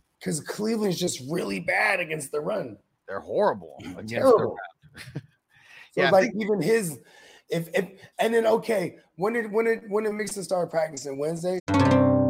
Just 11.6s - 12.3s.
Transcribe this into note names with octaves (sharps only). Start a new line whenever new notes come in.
G2
C#4
C3
G3
C4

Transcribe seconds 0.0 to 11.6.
because Cleveland's just really bad against the run. They're horrible against the run. So Yeah, like think- even his, if if and then okay, when did when did when did Mixon start practicing Wednesday?